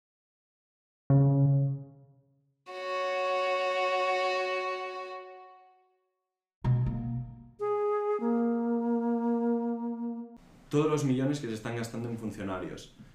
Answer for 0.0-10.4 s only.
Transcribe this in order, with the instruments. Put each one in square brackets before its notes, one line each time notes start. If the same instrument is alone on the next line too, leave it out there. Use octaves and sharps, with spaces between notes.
[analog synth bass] C#3
[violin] F#4 C#5
[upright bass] B2
A#3
[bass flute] G#4
A#3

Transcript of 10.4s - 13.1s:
Todos los millones que se están gastando en funcionarios